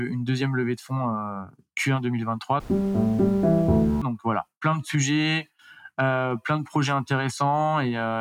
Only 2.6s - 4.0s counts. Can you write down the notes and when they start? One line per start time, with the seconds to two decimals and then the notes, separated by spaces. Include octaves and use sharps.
2.70 G3
2.94 A2
3.19 G3
3.43 E3
3.68 D2